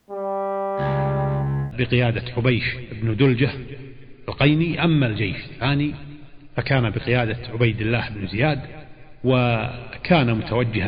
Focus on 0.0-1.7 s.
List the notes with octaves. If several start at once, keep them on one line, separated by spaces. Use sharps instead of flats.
G3
C#2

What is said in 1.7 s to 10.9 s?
بقيادة حبيش بن دلجة القيني أما الجيش الثاني فكان بقيادة عبيد الله بن زياد وكان متوجها